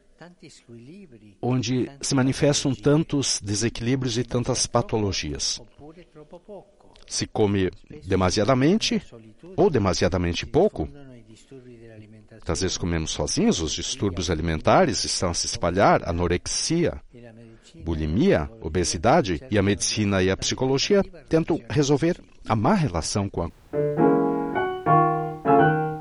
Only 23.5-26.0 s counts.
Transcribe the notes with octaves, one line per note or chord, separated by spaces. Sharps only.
D3
E3 G#3 A#3 C#4
F#4 F#5
D#3 F4 C#6
C#3 A3 C#4 F4 G#5 E6
D#3 G5 F#6